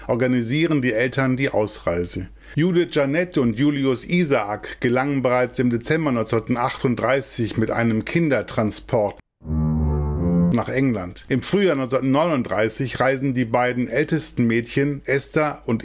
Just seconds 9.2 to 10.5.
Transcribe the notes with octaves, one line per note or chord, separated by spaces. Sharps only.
D#2
D2
F2